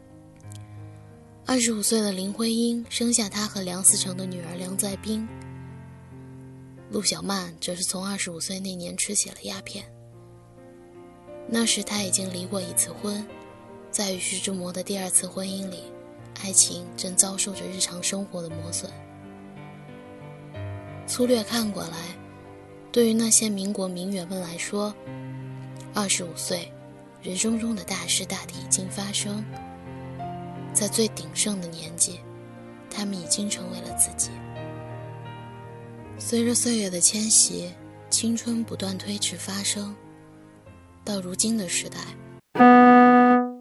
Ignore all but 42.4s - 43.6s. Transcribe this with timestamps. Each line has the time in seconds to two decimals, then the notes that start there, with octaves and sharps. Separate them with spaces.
42.57 B3